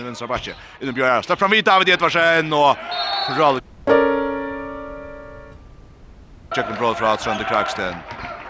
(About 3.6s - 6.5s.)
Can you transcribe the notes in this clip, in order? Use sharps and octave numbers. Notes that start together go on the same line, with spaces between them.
C#4 A4 A#4 D5